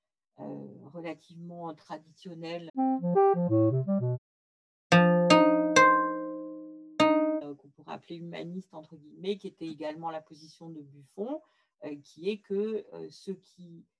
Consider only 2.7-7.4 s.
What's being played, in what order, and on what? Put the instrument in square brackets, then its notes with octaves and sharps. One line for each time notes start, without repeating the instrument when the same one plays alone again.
[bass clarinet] C4
F3
G4
F3
A2
C3
G3
B2
[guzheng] F3
D#4
C5
D#4